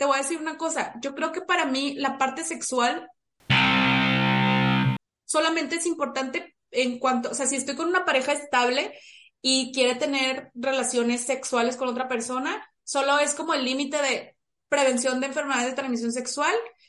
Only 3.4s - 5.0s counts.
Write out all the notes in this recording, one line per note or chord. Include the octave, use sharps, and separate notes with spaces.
C2 C3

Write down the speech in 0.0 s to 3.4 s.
te voy a decir una cosa, yo creo que para mí la parte sexual